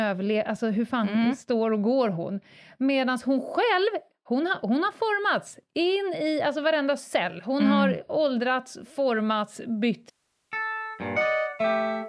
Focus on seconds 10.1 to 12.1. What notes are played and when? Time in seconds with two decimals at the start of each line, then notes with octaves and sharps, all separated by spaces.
10.53 A4
11.00 G2 A#2
11.16 D5 D#5 F#5
11.60 A3 G4 E5